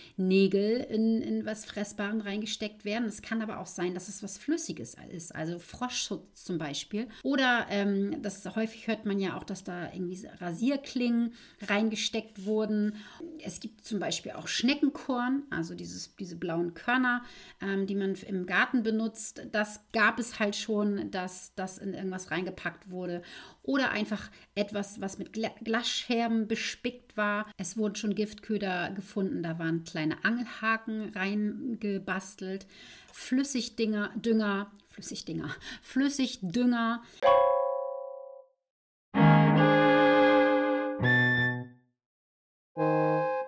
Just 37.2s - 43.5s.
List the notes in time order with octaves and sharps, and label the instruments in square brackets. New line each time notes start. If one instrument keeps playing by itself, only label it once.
[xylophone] C5 C#5 F5 G5 B5 C#6
[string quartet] D#3 G#3 A#3 C#4 G#4
D4 G#4 C5
B2 A6
[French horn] D#3 [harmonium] C5 G#5